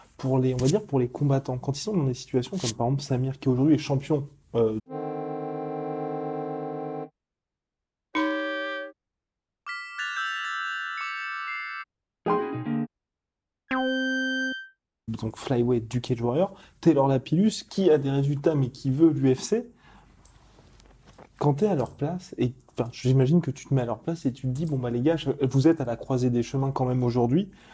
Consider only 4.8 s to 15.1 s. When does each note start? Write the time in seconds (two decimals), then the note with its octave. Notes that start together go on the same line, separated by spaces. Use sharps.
4.88 D3 D#3 C4
8.15 D#4 G4 C#5 B5
9.67 D6 F6 B6
9.98 F#6 G#6 A6 B6 F7
10.17 E6 G6
10.45 A6
10.98 D6 C#7
11.48 C7
12.26 F3 A3 D#4 G#4 G5 C6
12.38 C#4 E4 F#4
12.53 B2 D#4
12.66 D3 A#3
13.71 C4 G6